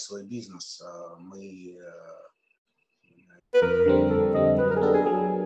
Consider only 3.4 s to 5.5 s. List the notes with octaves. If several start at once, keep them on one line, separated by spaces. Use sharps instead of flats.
B4
F2 A#4
D3 G3 C4
F2 A4
D3 G3 C4 D#5
F#3 B4
A#4
G#4
B3 D4 G4 A4 A#4
G#4
F#3 G#4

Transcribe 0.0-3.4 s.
свой бизнес, а, мы э,